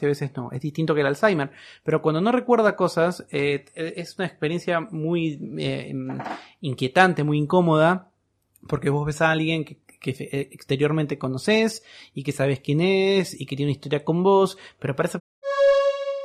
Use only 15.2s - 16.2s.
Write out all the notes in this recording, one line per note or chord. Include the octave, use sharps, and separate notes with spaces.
C#5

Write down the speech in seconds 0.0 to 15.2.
y a veces no. Es distinto que el Alzheimer. Pero cuando no recuerda cosas, eh, es una experiencia muy eh, inquietante, muy incómoda. Porque vos ves a alguien que que eh, exteriormente conoces y que sabes quién es y que tiene una historia con vos, pero para esa